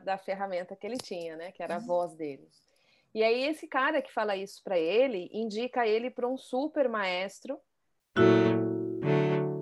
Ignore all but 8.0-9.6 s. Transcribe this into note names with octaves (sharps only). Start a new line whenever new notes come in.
A#2 F#3 A3 E4 F#4
D3 F#3 A3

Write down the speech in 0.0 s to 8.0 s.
da ferramenta que ele tinha, né? Que era a voz dele. E aí esse cara que fala isso para ele indica ele para um super maestro,